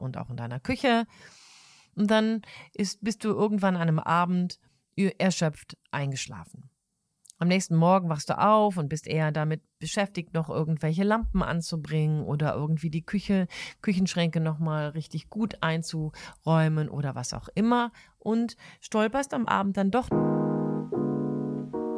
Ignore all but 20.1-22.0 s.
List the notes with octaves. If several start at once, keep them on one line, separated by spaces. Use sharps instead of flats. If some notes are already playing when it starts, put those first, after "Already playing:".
D#3 G#3 B3 F4
D3 G#3 B3 F4 G#4
A#3 D#4 F#4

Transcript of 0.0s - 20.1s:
und auch in deiner Küche. Und dann ist, bist du irgendwann an einem Abend erschöpft eingeschlafen. Am nächsten Morgen wachst du auf und bist eher damit beschäftigt, noch irgendwelche Lampen anzubringen oder irgendwie die Küche, Küchenschränke nochmal richtig gut einzuräumen oder was auch immer und stolperst am Abend dann doch